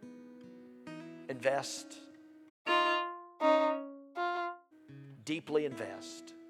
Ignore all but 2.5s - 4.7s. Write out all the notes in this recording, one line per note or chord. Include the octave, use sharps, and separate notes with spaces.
D#4 F4
C#4 D#4
F4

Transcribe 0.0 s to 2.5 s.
invest,